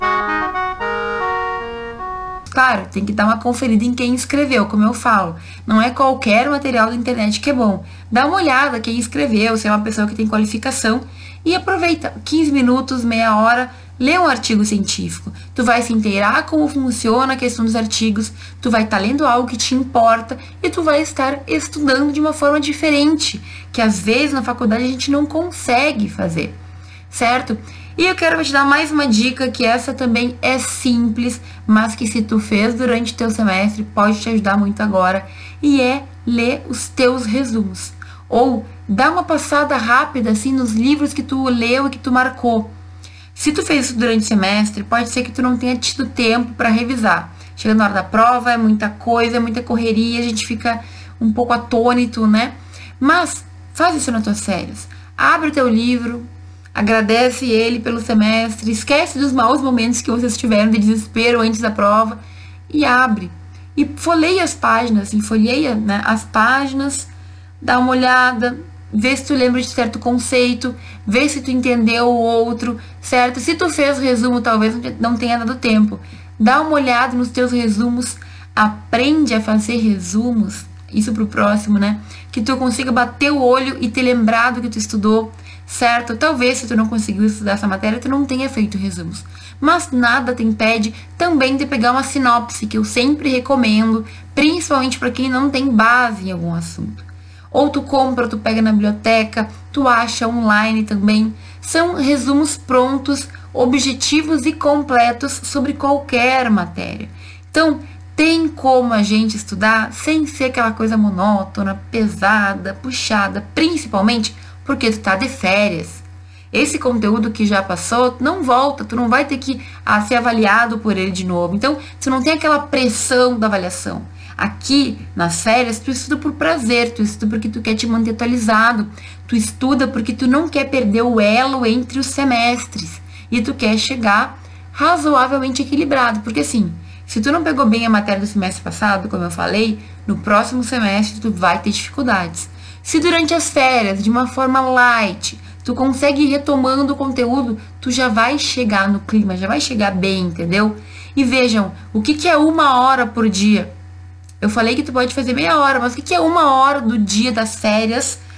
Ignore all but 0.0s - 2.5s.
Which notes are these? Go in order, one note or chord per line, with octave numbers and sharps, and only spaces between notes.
G#3 F#4 F#5
D#4 D#5
F#4
F#4 F#5
G#3 A#4 A#5
F#4
A#3
F#4